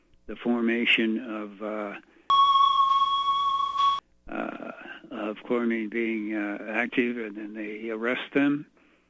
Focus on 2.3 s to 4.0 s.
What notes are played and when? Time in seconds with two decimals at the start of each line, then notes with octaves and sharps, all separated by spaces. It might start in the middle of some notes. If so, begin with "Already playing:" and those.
Already playing: C#6
2.89 C#6
3.77 C#6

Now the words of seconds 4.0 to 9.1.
uh, of chloramine being uh, active, and then they arrest them.